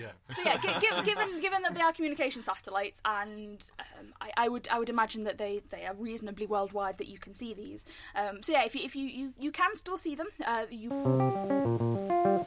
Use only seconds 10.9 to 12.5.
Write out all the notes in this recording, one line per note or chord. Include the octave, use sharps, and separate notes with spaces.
C#4
C3
G4
G3
C#4
A#2
A#2
G3
F4
G3